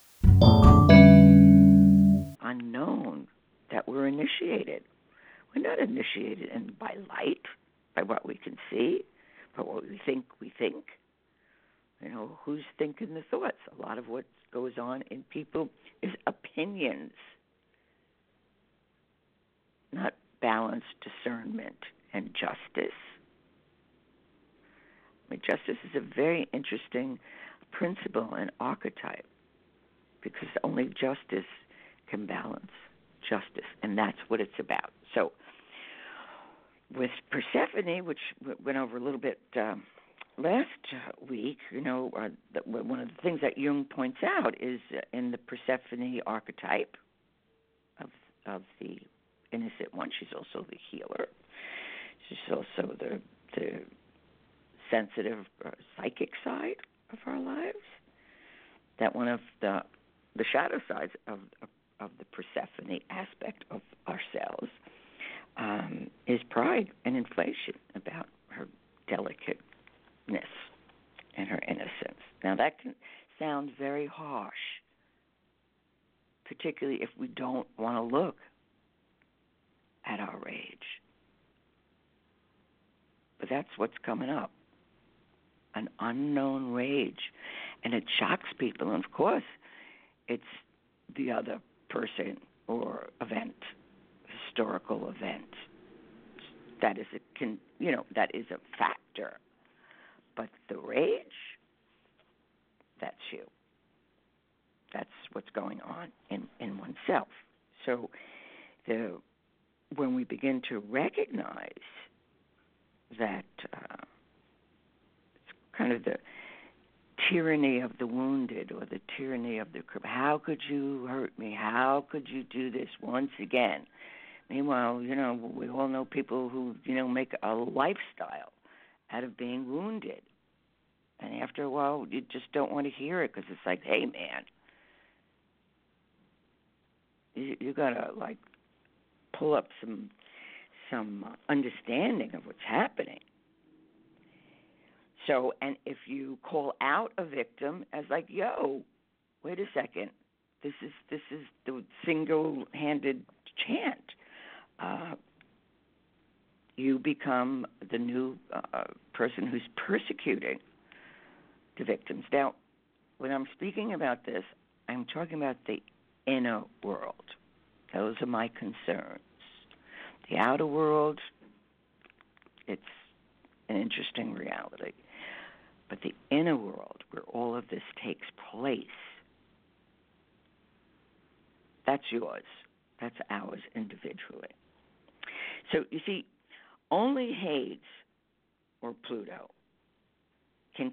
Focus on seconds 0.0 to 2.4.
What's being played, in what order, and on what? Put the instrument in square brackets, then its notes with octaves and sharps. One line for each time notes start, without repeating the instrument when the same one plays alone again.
[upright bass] F#2
[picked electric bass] E2 A2 [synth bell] D5
[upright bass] F2 D3 [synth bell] D6
[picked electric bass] G3 [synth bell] C#4 B4 E5